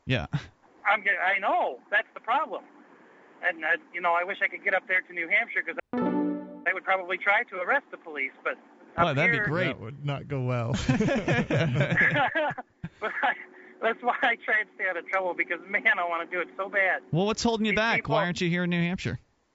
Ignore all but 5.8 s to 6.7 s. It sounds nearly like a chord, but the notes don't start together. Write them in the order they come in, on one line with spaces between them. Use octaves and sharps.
B3 A4 F#3 D4